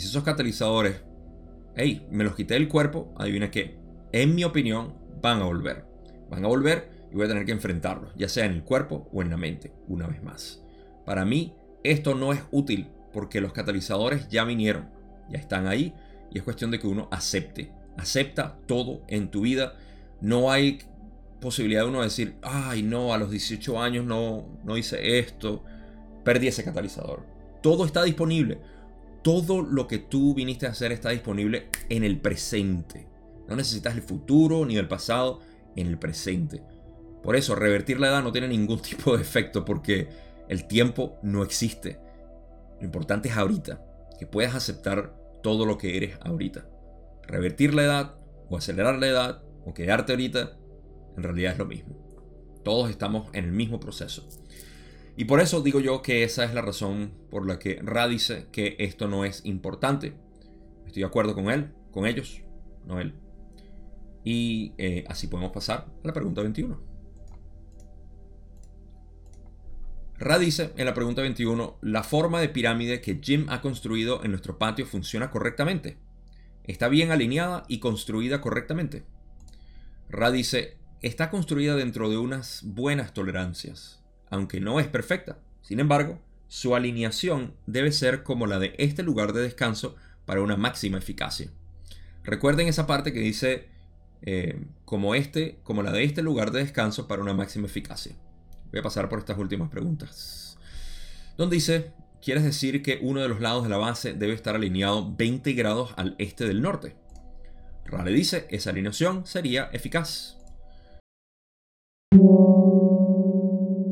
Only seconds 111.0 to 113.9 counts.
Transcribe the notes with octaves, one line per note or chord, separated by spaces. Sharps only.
F#3 G3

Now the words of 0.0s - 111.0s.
si esos catalizadores, hey, me los quité del cuerpo, adivina qué, en mi opinión, van a volver. Van a volver y voy a tener que enfrentarlos, ya sea en el cuerpo o en la mente, una vez más. Para mí, esto no es útil porque los catalizadores ya vinieron, ya están ahí y es cuestión de que uno acepte. Acepta todo en tu vida. No hay posibilidad de uno decir, ay no, a los 18 años no, no hice esto, perdí ese catalizador. Todo está disponible. Todo lo que tú viniste a hacer está disponible en el presente. No necesitas el futuro ni el pasado, en el presente. Por eso, revertir la edad no tiene ningún tipo de efecto porque el tiempo no existe. Lo importante es ahorita, que puedas aceptar todo lo que eres ahorita. Revertir la edad o acelerar la edad o quedarte ahorita, en realidad es lo mismo. Todos estamos en el mismo proceso. Y por eso digo yo que esa es la razón por la que Ra dice que esto no es importante. Estoy de acuerdo con él, con ellos, no él. Y eh, así podemos pasar a la pregunta 21. Ra dice en la pregunta 21, ¿la forma de pirámide que Jim ha construido en nuestro patio funciona correctamente? ¿Está bien alineada y construida correctamente? Ra dice, está construida dentro de unas buenas tolerancias aunque no es perfecta. Sin embargo, su alineación debe ser como la de este lugar de descanso para una máxima eficacia. Recuerden esa parte que dice eh, como este, como la de este lugar de descanso para una máxima eficacia. Voy a pasar por estas últimas preguntas. Donde dice, ¿quieres decir que uno de los lados de la base debe estar alineado 20 grados al este del norte? Rale dice, esa alineación sería eficaz.